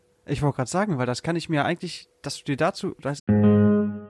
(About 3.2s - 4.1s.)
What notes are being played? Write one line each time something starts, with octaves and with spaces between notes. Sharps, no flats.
G#2
G#3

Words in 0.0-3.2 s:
Ich wollte gerade sagen, weil das kann ich mir eigentlich, dass du dir dazu, das